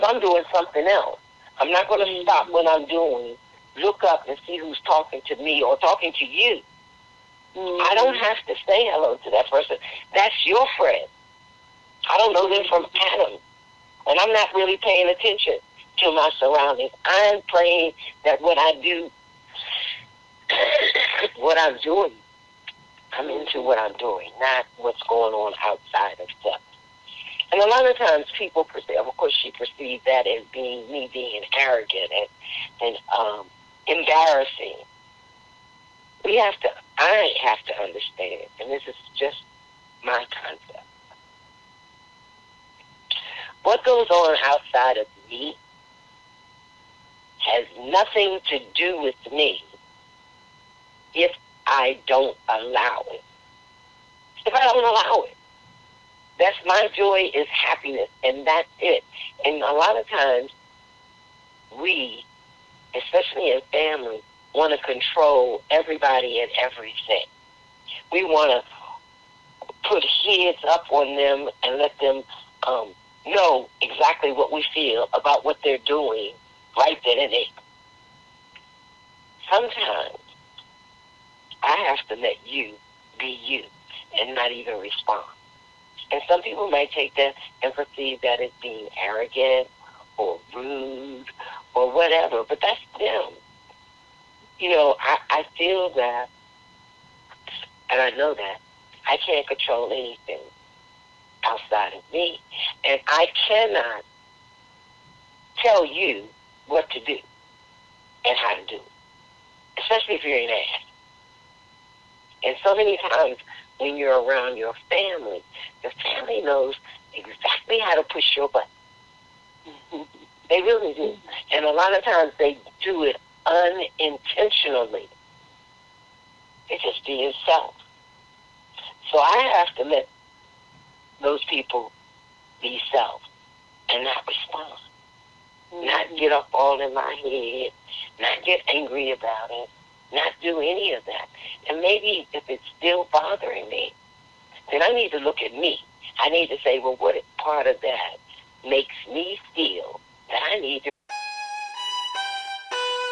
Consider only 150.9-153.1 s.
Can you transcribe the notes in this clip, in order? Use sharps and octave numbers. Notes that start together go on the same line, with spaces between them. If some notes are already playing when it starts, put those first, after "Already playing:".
G#5
B5
G5
B4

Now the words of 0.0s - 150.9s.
I'm doing something else. I'm not going to stop what I'm doing look up and see who's talking to me or talking to you. Mm-hmm. I don't have to say hello to that person. That's your friend. I don't know them from Adam. And I'm not really paying attention to my surroundings. I'm praying that what I do, what I'm doing, I'm into what I'm doing, not what's going on outside of stuff. And a lot of times people perceive, of course, she perceived that as being me being arrogant and and um, embarrassing. We have to, I have to understand, and this is just my concept. What goes on outside of me has nothing to do with me if I don't allow it. If I don't allow it. That's my joy is happiness, and that's it. And a lot of times, we especially in family, want to control everybody and everything. We want to put heads up on them and let them um, know exactly what we feel about what they're doing right then and there. Sometimes I have to let you be you and not even respond. And some people might take that and perceive that as being arrogant or rude or whatever, but that's them. You know, I, I feel that, and I know that, I can't control anything outside of me, and I cannot tell you what to do and how to do it, especially if you're an ass. And so many times when you're around your family, the family knows exactly how to push your button. They really do. And a lot of times they do it unintentionally. It's just being self. So I have to let those people be self and not respond. Mm-hmm. Not get up all in my head, not get angry about it, not do any of that. And maybe if it's still bothering me, then I need to look at me. I need to say, well, what part of that makes me feel that I need to